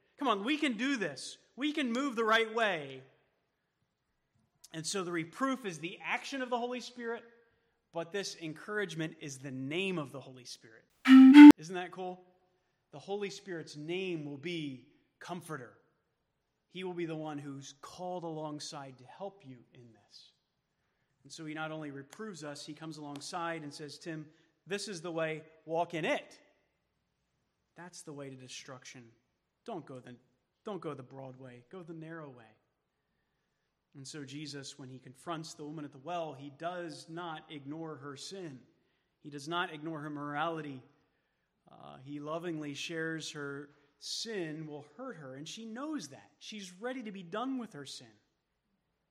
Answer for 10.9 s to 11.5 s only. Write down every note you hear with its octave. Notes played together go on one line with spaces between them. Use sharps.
C4
D4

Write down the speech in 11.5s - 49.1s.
Isn't that cool? The Holy Spirit's name will be Comforter. He will be the one who's called alongside to help you in this. And so he not only reproves us, he comes alongside and says, Tim, this is the way, walk in it. That's the way to destruction. Don't go the, don't go the broad way, go the narrow way. And so Jesus, when he confronts the woman at the well, he does not ignore her sin. He does not ignore her morality. Uh, he lovingly shares her sin will hurt her, and she knows that. She's ready to be done with her sin.